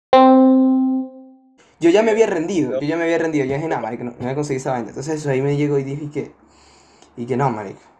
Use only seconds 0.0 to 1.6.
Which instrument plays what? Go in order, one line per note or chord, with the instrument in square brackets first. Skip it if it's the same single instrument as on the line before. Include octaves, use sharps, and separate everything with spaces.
[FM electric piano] C4